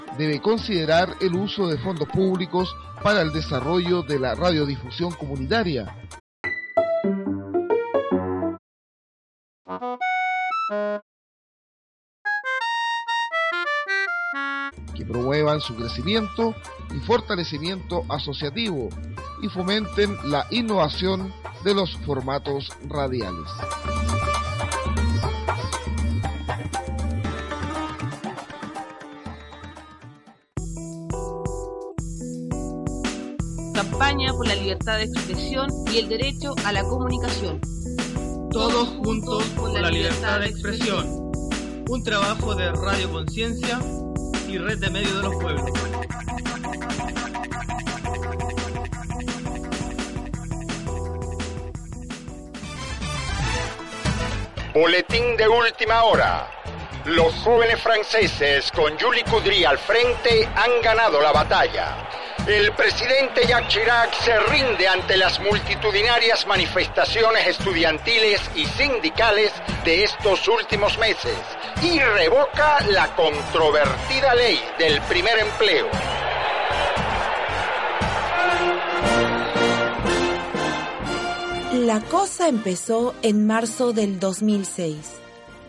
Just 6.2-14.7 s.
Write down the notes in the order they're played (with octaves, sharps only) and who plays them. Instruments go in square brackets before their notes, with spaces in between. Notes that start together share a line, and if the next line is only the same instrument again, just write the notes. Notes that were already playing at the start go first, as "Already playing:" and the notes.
[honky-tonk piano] B6
E5
G3
G2
F4
A#4
C#5
F#2
E4
[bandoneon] F#2
B3
F#5
E6
G#3
[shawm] G#5
C5
A#5
A#5
E5
F4
D5
G4
F5
C#4